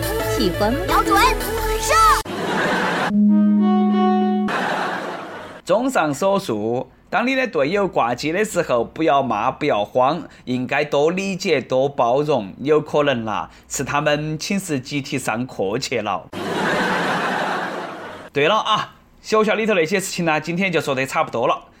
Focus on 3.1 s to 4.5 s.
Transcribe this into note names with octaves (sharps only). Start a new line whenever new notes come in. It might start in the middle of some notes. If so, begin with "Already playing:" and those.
Already playing: G#3
D#4
F#4
F#4